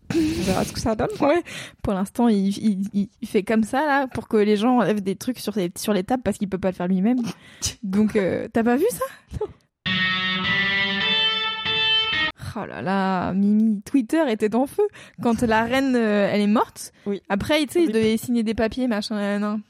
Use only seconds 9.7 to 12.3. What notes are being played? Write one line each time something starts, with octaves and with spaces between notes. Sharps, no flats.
F#3
G3
A4
A4
D#4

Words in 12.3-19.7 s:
Oh là là, Mimi, Twitter était en feu quand la reine euh, elle est morte. Oui. Après, tu sais, il devait signer des papiers machin.